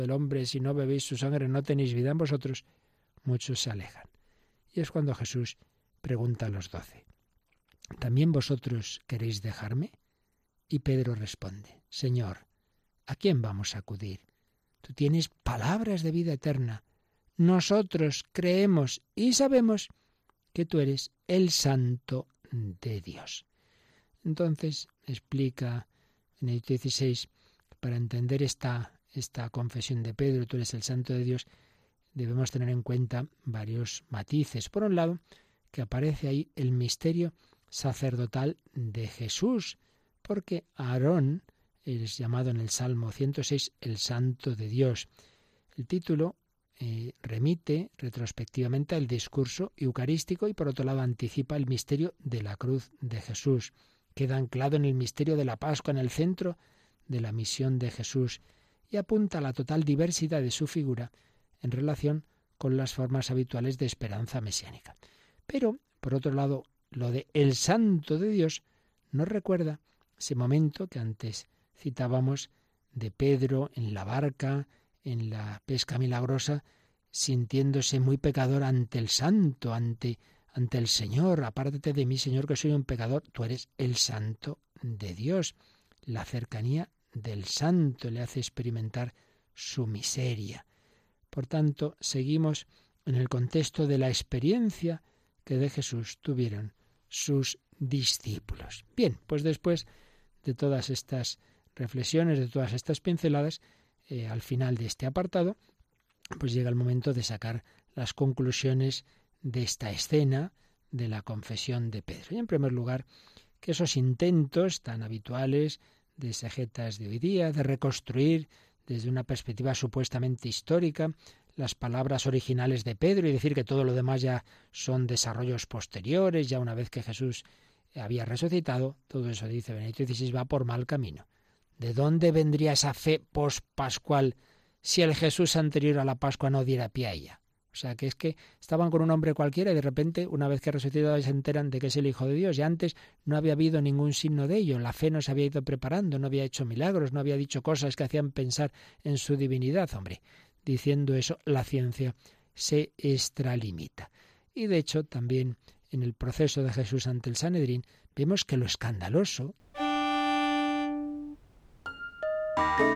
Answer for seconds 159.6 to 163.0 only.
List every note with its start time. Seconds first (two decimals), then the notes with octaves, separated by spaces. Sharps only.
159.77 D4 G5
161.86 F6
162.23 D#5
162.57 D#2 B5 D6 A#6
162.78 C#3 A3 D#4 A#6